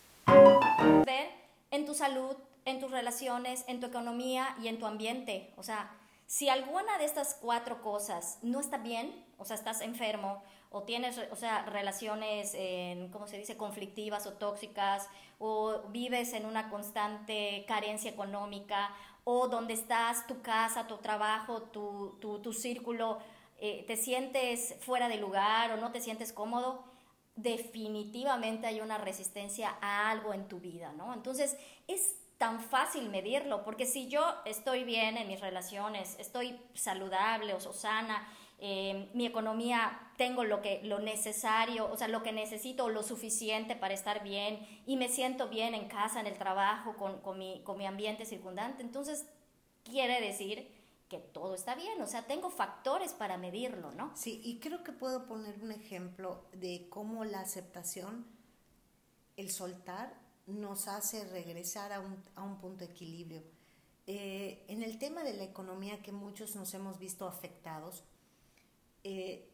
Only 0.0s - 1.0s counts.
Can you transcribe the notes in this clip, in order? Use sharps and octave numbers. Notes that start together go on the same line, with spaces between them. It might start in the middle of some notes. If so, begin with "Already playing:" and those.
B2 G#3 C#4 C6
B5
A5
D#2 D#3 G3 A#5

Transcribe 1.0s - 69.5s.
ver en tu salud, en tus relaciones, en tu economía y en tu ambiente. O sea, si alguna de estas cuatro cosas no está bien, o sea, estás enfermo o tienes, o sea, relaciones, en, ¿cómo se dice?, conflictivas o tóxicas, o vives en una constante carencia económica, o donde estás, tu casa, tu trabajo, tu, tu, tu círculo, eh, te sientes fuera de lugar o no te sientes cómodo, definitivamente hay una resistencia a algo en tu vida, ¿no? Entonces, es tan fácil medirlo, porque si yo estoy bien en mis relaciones, estoy saludable o sana, eh, mi economía tengo lo que lo necesario, o sea, lo que necesito o lo suficiente para estar bien y me siento bien en casa, en el trabajo, con, con, mi, con mi ambiente circundante, entonces quiere decir que todo está bien, o sea, tengo factores para medirlo, ¿no? Sí, y creo que puedo poner un ejemplo de cómo la aceptación, el soltar, nos hace regresar a un, a un punto de equilibrio. Eh, en el tema de la economía que muchos nos hemos visto afectados, eh,